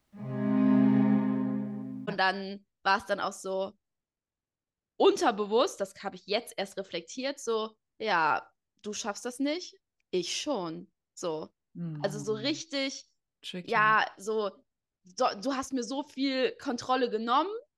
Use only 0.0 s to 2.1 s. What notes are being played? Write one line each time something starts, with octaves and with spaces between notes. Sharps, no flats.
C3 G#3